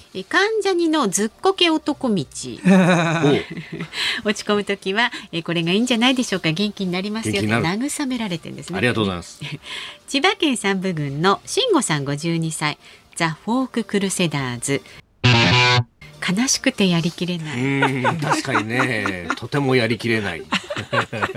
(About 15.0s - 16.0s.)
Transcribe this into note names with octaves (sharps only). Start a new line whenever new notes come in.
B2
A#2
F2
B2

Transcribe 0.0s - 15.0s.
えー関ジャニのずっこけ男道。お。落ち込む時は、えーこれがいいんじゃないでしょうか。元気になりますよって慰められてるんですね。ありがとうございます。千葉県三部郡の慎吾さん52歳。ザ・フォーク・クルセダーズ